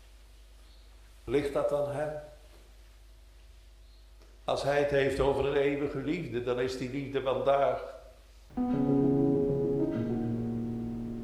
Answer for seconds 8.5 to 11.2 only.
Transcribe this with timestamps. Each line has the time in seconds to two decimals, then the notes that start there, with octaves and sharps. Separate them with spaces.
8.57 B3
8.73 C#3
8.88 C#3
9.03 E3
9.18 B3
9.34 C#3
9.49 C#3
9.64 E3
9.79 D#4
9.95 A#2
10.09 F#4